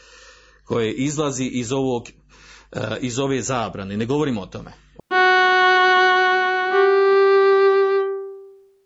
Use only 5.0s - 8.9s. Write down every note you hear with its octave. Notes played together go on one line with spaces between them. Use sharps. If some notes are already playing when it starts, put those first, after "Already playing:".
F#4
G4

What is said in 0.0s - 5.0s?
koje izlazi iz ovog iz ove zabrane, ne govorimo o tome.